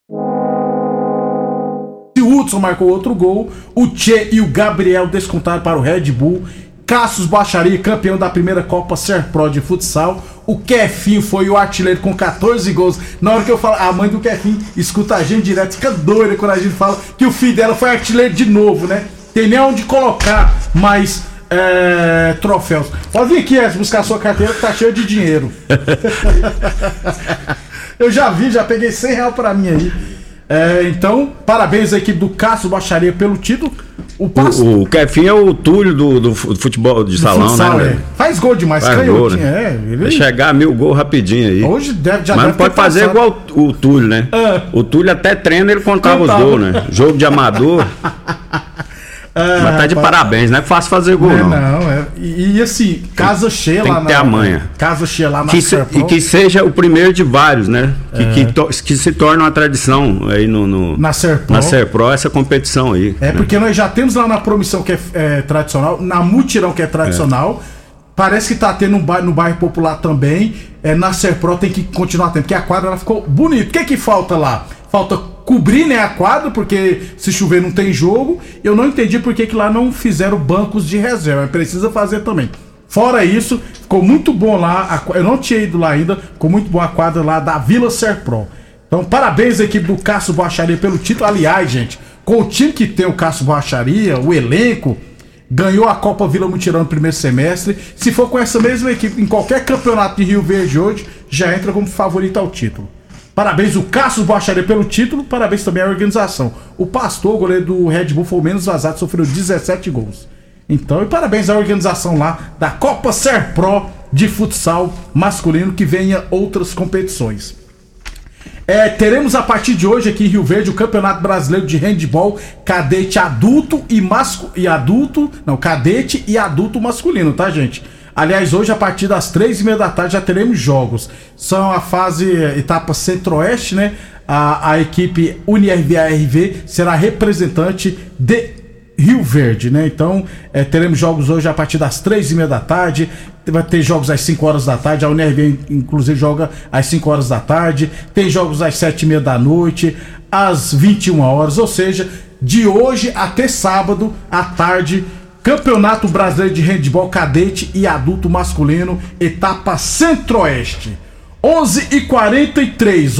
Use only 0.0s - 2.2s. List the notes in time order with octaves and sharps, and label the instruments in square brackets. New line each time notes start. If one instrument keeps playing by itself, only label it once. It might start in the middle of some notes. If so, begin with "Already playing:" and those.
[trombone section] D#3 G#3 B3 C4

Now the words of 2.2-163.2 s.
E o Hudson marcou outro gol. O Tchê e o Gabriel descontaram para o Red Bull. Cassius Baixaria, campeão da primeira Copa Ser Pro de futsal. O Kefinho foi o artilheiro com 14 gols. Na hora que eu falo, a mãe do Kefinho escuta a gente direto, fica doida quando a gente fala que o filho dela foi artilheiro de novo, né? Tem nem onde colocar mais é, troféus. Pode vir aqui, Edson, buscar sua carteira que tá cheia de dinheiro. Eu já vi, já peguei 100 reais pra mim aí. É, então, parabéns à equipe do Cássio Baixaria pelo título. O, passo... o, o Kefim é o Túlio do, do futebol de salão, futsal, né? É. Faz gol demais, Faz gol, né? é, ele... Chegar a mil gol rapidinho aí. Hoje deve, já Mas não pode fazer igual o, o Túlio, né? É. O Túlio até treina, ele contava, contava. os gols, né? Jogo de amador. Ah, Mas tá de parabéns, não é fácil fazer gol, não. É, não, é. E, e, assim, casa cheia Tem lá que ter a manha. Casa cheia lá na que se, E que seja o primeiro de vários, né? Que, é. que, to, que, se torne uma tradição aí no, no na Serpro. Na Serpro, essa competição aí. É, né? porque nós já temos lá na promissão que é, é tradicional, na mutirão que é tradicional. Parece que tá tendo um bairro, no bairro popular também. É, na Serpro tem que continuar tendo, porque a quadra ela ficou bonita. O que é que falta lá? Falta cobrir né, a quadra, porque se chover não tem jogo. Eu não entendi por que, lá não fizeram bancos de reserva. Precisa fazer também. Fora isso, ficou muito bom lá. A, eu não tinha ido lá ainda. Ficou muito bom a quadra lá da Vila Serpro. Então, parabéns à equipe do Cássio Baixaria pelo título. Aliás, gente, com o time que tem o Cássio Baixaria, o elenco, ganhou a Copa Vila Mutirão no primeiro semestre. Se for com essa mesma equipe em qualquer campeonato de Rio Verde hoje, já entra como favorito ao título. Parabéns o Cassius Baixaria pelo título, parabéns também à organização. O pastor, goleiro do Red Bull, foi o menos vazado, sofreu 17 gols. Então, e parabéns à organização lá da Copa Ser Pro de futsal masculino que venha outras competições. É, teremos a partir de hoje aqui em Rio Verde o Campeonato Brasileiro de Handball cadete adulto e masculino. E adulto. Não, cadete e adulto masculino, tá, gente? Aliás, hoje, a partir das três e meia da tarde, já teremos jogos. São a fase etapa centro-oeste, né? A, a equipe UniRV será representante de Rio Verde, né? Então, é, teremos jogos hoje a partir das três e meia da tarde. Vai ter jogos às 5 horas da tarde. A UNRV, inclusive, joga às 5 horas da tarde. Tem jogos às 7 e meia da noite, às 21 horas. Ou seja, de hoje até sábado à tarde Campeonato Brasileiro de Handball Cadete e Adulto Masculino, etapa Centro-Oeste. 11 e 43,